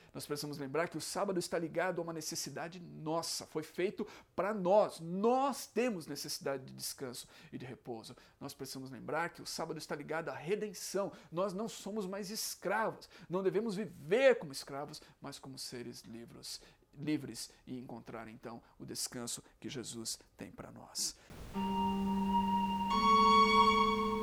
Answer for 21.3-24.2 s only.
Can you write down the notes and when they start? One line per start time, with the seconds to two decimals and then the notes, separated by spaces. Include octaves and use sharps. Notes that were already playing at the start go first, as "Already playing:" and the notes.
21.54 G3 A#5
22.90 G#3 A#3 A4 C#6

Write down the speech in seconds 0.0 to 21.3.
Nós precisamos lembrar que o sábado está ligado a uma necessidade nossa, foi feito para nós. Nós temos necessidade de descanso e de repouso. Nós precisamos lembrar que o sábado está ligado à redenção. Nós não somos mais escravos. Não devemos viver como escravos, mas como seres livres livres e encontrar então o descanso que Jesus tem para nós.